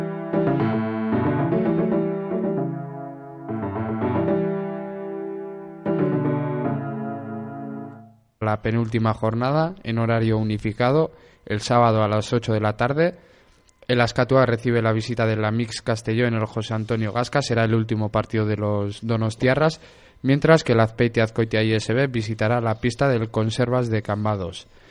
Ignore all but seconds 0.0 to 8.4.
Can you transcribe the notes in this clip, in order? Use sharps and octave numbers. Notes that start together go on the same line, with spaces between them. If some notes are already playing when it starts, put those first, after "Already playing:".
Already playing: E3 G3
E3 G3
C#3 E3
A2
A2
G2 B2
B2 D3
C#3 E3
F#3 A3
E3 G3
F#3 A3
E3 G3
F#3 A3
E3 G3
C#3 E3
A2
G2
A2
A2
G2 B2
E3 G3
E3 G3
E3 G3
D3 F#3
B2 D3
B2 D3
A2 C#3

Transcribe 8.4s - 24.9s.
la penúltima jornada en horario unificado el sábado a las 8 de la tarde. El Ascatua recibe la visita de la Mix Castelló en el José Antonio Gasca. Será el último partido de los Donostiarras mientras que el Azpeitia Azcoitia ISB visitará la pista del Conservas de Cambados.